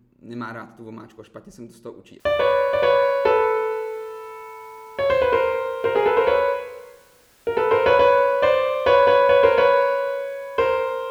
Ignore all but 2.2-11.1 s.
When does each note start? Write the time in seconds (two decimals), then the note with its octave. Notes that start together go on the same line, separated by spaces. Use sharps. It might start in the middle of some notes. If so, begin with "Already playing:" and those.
2.25 D5
2.39 B4 C#5
2.73 D5
2.82 B4 C#5
3.25 A4 B4
4.99 C#5
5.10 C5
5.22 B4
5.32 A#4 C5
5.84 A#4 C5
5.95 G#4 A#4
6.06 A4 B4
6.17 A#4 C5
6.27 B4 C#5
7.47 A#4
7.57 A4 B4
7.71 A#4 C5
7.86 B4 C#5
7.99 B4 C#5
8.42 C5 D5
8.86 B4 C#5
9.07 B4 C#5
9.29 B4 C#5
9.43 A#4 C5
9.58 B4 C#5
10.58 A#4 C5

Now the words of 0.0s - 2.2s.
nemá rád tu omáčku a špatně se mu to z toho učí.